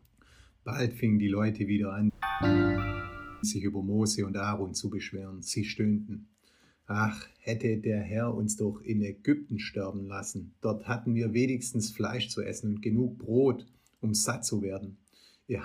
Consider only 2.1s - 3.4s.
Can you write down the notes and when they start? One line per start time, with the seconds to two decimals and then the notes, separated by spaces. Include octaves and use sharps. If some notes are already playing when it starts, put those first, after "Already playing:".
2.22 G5 A5 C#6 D#6 F#6 A6
2.41 G#1 F#2 D4 F4 F6 B6
2.78 D6 E6 F6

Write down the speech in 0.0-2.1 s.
Bald fingen die Leute wieder an,